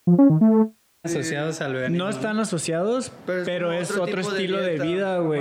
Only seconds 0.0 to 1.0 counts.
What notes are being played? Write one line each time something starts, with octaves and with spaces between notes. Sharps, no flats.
F3
C#4
D#3
A3